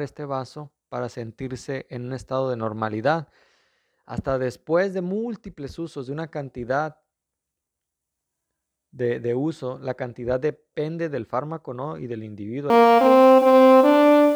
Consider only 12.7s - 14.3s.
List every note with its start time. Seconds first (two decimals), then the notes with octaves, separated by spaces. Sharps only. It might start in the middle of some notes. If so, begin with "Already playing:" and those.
Already playing: A#3
13.01 C4
13.42 C4
13.83 D4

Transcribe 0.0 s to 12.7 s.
este vaso para sentirse en un estado de normalidad. Hasta después de múltiples usos de una cantidad de, uso, la cantidad depende del fármaco ¿no? y del individuo.